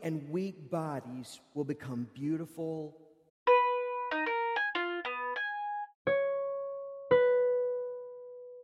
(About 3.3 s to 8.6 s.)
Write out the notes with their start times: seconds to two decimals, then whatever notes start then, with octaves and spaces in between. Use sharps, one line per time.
3.47 B4
4.11 D#4
4.26 A#4
4.56 G#5
4.75 F4
5.05 B3
5.36 G#5
6.07 C#5
7.11 B4